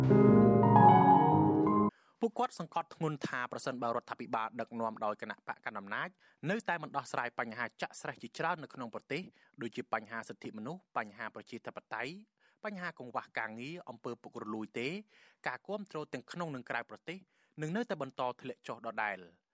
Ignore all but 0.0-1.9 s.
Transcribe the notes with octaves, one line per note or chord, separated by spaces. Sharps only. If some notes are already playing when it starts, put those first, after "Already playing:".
Already playing: C2
G#3
A#2
G#3
C#3 A#5
G#5
F#3
F#5
C#3 G#5
D#3 A#5
G#2
G#3
G#3 C6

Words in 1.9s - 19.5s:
ពួកគាត់សង្កត់ធ្ងន់ថាប្រសិនបើរដ្ឋាភិបាលដឹកនាំដោយគណៈបកកណ្ដាលអំណាចនៅតែមិនដោះស្រាយបញ្ហាចាក់ស្រេះជាច្រើននៅក្នុងប្រទេសដូចជាបញ្ហាសិទ្ធិមនុស្សបញ្ហាប្រជាធិបតេយ្យបញ្ហាកង្វះការងារអំពើពុករលួយទេការគ្រប់គ្រងទាំងក្នុងនិងក្រៅប្រទេសនឹងនៅតែបន្តធ្លាក់ចុះដដែល